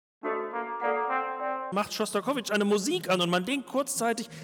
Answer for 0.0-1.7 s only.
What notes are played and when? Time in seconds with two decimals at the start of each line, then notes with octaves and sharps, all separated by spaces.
0.23 A3 D4 F#4 A4 C5 D#5
0.53 A#3
0.81 A#3 A4 D5 F#5
1.09 C4
1.39 C4 A#4 D5 G5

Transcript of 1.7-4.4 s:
macht Schostakowitsch eine Musik an und man denkt kurzzeitig,